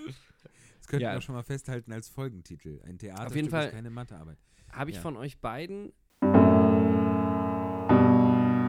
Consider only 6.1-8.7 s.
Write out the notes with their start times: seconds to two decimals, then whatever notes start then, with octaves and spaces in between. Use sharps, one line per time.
6.22 G2
6.34 F#2 A2
7.89 G2 B2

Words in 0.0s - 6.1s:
Das könnten Ja. wir schon mal festhalten als Folgentitel. Ein Theaterstück Fall- ist keine Mathearbeit. Habe ich Ja. von euch beiden